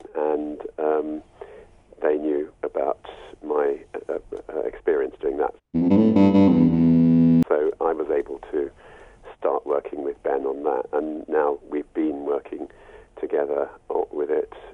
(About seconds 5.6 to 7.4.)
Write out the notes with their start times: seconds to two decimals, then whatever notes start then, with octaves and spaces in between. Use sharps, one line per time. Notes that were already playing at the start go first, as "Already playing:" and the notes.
5.75 E2
5.82 F2
5.90 G2
5.97 A2
6.16 G2
6.34 G2
6.48 F2
6.53 E2
6.72 E2